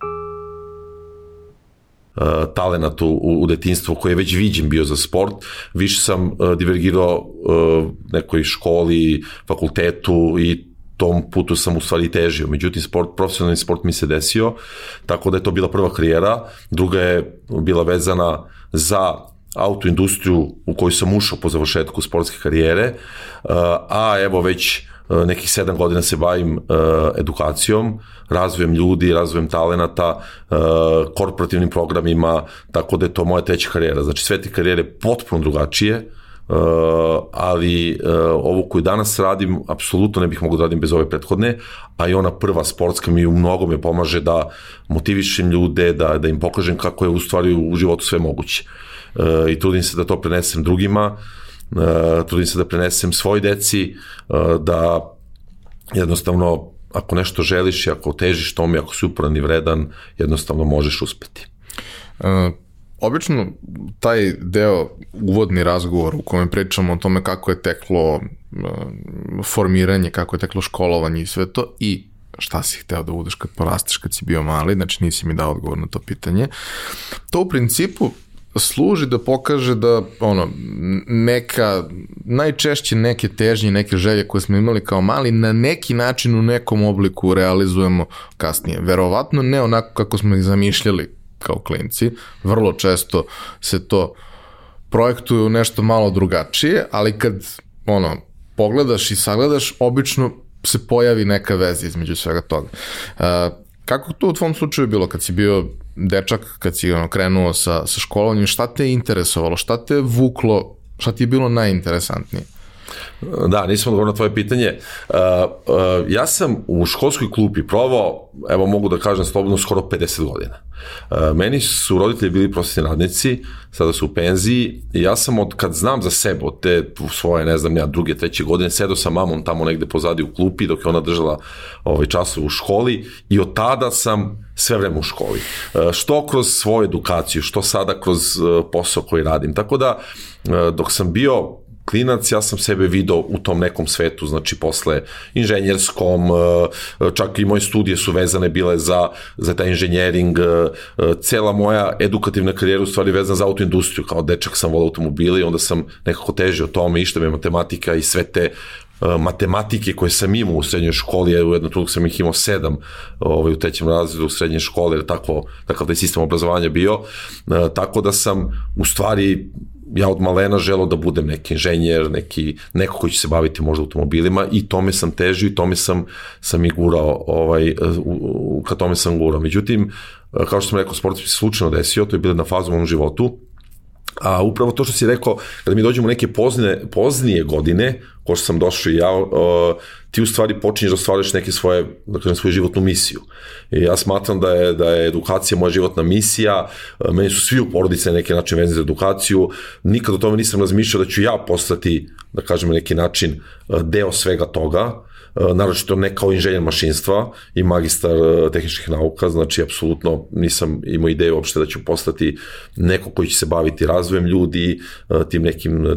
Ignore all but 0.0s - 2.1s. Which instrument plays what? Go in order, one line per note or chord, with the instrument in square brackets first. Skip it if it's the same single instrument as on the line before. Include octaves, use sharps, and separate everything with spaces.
[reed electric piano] E2 G#4 D6 E6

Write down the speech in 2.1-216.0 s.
talenat u, u detinstvu koji je već viđen bio za sport, više sam uh, divergirao uh, nekoj školi, fakultetu i tom putu sam u stvari težio. Međutim, sport, profesionalni sport mi se desio, tako da je to bila prva karijera. Druga je bila vezana za autoindustriju u koju sam ušao po završetku sportske karijere, a evo već nekih sedam godina se bavim e, edukacijom, razvojem ljudi, razvojem talenata, e, korporativnim programima, tako da je to moja treća karijera. Znači sve te karijere potpuno drugačije, ali ovo koju danas radim, apsolutno ne bih mogao da radim bez ove prethodne, a i ona prva sportska mi u mnogo me pomaže da motivišem ljude, da, da im pokažem kako je u stvari u životu sve moguće. I trudim se da to prenesem drugima, trudim se da prenesem svoj deci, uh, da jednostavno ako nešto želiš i ako težiš tome, ako si uporan i vredan, jednostavno možeš uspeti. Uh Obično taj deo, uvodni razgovor u kojem pričamo o tome kako je teklo formiranje, kako je teklo školovanje i sve to i šta si hteo da budeš kad porasteš kad si bio mali, znači nisi mi dao odgovor na to pitanje. To u principu služi da pokaže da ono neka najčešće neke težnje, neke želje koje smo imali kao mali na neki način u nekom obliku realizujemo kasnije. Verovatno ne onako kako smo ih zamišljali kao klinci. Vrlo često se to projektuje u nešto malo drugačije, ali kad ono, pogledaš i sagledaš, obično se pojavi neka veza između svega toga. Uh, kako to u tvom slučaju bilo kad si bio dečak, kad si ono, krenuo sa, sa školovanjem, šta te je interesovalo, šta te je vuklo, šta ti je bilo najinteresantnije? Da, nisam odgovorio na tvoje pitanje. Uh, uh, ja sam u školskoj klupi provao, evo mogu da kažem slobodno, skoro 50 godina. Uh, meni su roditelji bili prosvetni radnici, sada su u penziji i ja sam od kad znam za sebe, od te svoje, ne znam ja, druge, treće godine, sedao sa mamom tamo negde pozadi u klupi dok je ona držala ovaj, časove u školi i od tada sam sve vreme u školi. Što kroz svoju edukaciju, što sada kroz posao koji radim. Tako da, dok sam bio klinac, ja sam sebe video u tom nekom svetu, znači posle inženjerskom, e, čak i moje studije su vezane bile za, za taj inženjering, e, e, cela moja edukativna karijera u stvari vezana za autoindustriju, kao dečak sam volao automobile onda sam nekako težio tome, išta me matematika i sve te matematike koje sam imao u srednjoj školi, u jednom trudu sam ih imao sedam ovaj, u trećem razredu u srednjoj školi, jer tako, takav taj sistem obrazovanja bio, tako da sam u stvari ja od malena želeo da budem neki inženjer, neki, neko koji će se baviti možda automobilima i tome sam težio i tome sam, sam i gurao, ovaj, ka tome sam gurao. Međutim, kao što sam rekao, sport se slučajno desio, to je bilo na fazu u mom životu, A upravo to što si rekao, kada mi dođemo neke pozne, poznije godine, ko što sam došao i ja, uh, ti u stvari počinješ da stvaraš neke svoje, da kažem, svoju životnu misiju. I ja smatram da je, da je edukacija moja životna misija, meni su svi u porodice na neki način vezani za edukaciju, nikad o tome nisam razmišljao da ću ja postati, da kažem, neki način uh, deo svega toga, E, naročito ne kao inženjer mašinstva i magistar e, tehničkih nauka, znači apsolutno nisam imao ideju uopšte da ću postati neko koji će se baviti razvojem ljudi, e, tim nekim